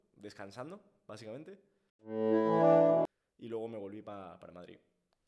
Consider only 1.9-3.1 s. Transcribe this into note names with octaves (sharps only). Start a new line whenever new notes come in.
A2
E4
E3
D4
B2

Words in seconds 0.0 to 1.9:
descansando, básicamente,